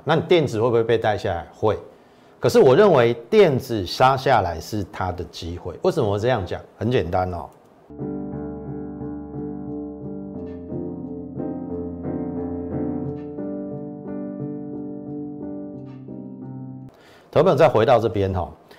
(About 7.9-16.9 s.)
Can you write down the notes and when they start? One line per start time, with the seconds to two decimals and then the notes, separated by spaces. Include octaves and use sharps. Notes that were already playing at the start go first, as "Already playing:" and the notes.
Already playing: D2
7.99 D3 G3
8.32 D2
8.66 D3 G3
9.00 D2
9.33 D3 G3
9.67 D2
10.01 D3 G3
10.34 F2
10.69 D3 F3 C4 D#4
11.02 F2
11.35 D3 F3 C4 D#4
11.70 F2
12.04 D3 F3 C4 D#4
12.36 F2
12.71 D3 F3 C4 D#4
13.04 D3
13.38 G3 D4
13.71 D3
14.05 G3 D4
14.40 D3
14.73 G3 D4
15.06 D3
15.41 G3 D4
15.74 C3
16.08 G3 C4 D#4
16.42 C3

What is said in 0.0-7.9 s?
那你电子会不会被带下来？会。可是我认为电子杀下来是它的机会。为什么我这样讲？很简单哦，